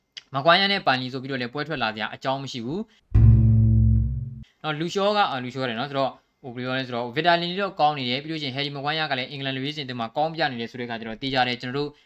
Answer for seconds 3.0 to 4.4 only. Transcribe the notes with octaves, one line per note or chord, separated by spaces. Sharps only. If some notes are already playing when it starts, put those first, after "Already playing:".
C2 A2